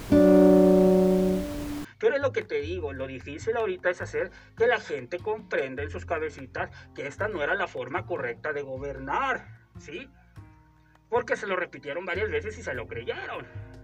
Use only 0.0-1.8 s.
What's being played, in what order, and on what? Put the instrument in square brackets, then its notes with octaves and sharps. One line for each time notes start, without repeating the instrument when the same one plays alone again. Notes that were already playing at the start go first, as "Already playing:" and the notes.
[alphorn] F#3 [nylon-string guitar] D4